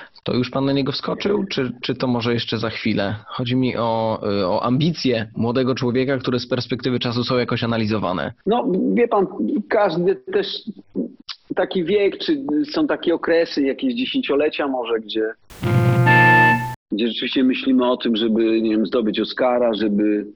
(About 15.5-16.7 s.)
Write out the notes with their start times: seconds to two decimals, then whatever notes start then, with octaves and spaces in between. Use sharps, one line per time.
15.63 C2 G#2 B2 F3
16.06 A#3 D#4 A5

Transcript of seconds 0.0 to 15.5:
to już pan na niego wskoczył, czy, czy to może jeszcze za chwilę? Chodzi mi o, o ambicje młodego człowieka, które z perspektywy czasu są jakoś analizowane. No, wie pan, każdy też taki wiek, czy są takie okresy, jakieś dziesięciolecia może, gdzie,